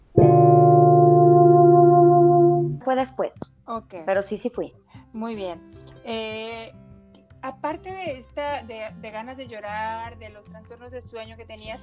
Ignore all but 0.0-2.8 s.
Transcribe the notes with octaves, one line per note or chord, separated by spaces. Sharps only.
B2 D3 F4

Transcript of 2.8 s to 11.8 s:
fue después. Ok. Pero sí, sí fui. Muy bien. Eh, aparte de esta, de, ganas de llorar, de los trastornos de sueño que tenías,